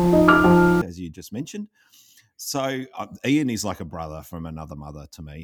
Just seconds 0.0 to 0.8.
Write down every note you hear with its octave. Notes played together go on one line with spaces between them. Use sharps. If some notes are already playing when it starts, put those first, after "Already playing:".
Already playing: F3
D#4
D6 F6
F3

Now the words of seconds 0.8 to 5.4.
as you just mentioned. So uh, Ian is like a brother from another mother to me.